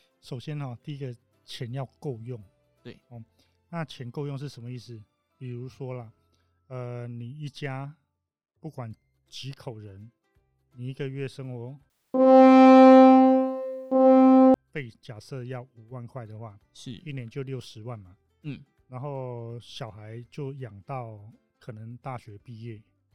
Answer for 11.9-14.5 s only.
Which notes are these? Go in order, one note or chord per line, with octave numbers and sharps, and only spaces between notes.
C4
C4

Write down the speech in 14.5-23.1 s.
费假设要五万块的话，是一年就六十万嘛，嗯，然后小孩就养到。可能大学毕业，